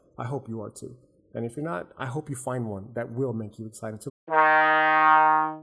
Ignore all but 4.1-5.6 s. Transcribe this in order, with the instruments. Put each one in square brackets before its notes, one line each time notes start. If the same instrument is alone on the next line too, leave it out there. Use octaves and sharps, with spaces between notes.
[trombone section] D#3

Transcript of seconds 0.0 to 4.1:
I hope you are too. And if you're not, I hope you find one that will make you excited to